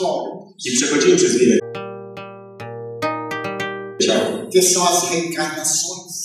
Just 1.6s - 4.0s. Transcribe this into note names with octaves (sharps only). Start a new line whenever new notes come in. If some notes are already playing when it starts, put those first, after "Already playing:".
Already playing: A#2 G4
G3
G3
A#2
A#2 D#4
G4
G3
G4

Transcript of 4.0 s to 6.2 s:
ciał. que são as reencarnações.